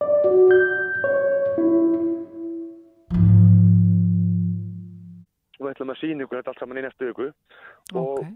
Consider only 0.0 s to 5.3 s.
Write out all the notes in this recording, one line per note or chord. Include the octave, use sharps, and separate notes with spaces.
D5
F#4
G6
C#5
E4
G#2 F3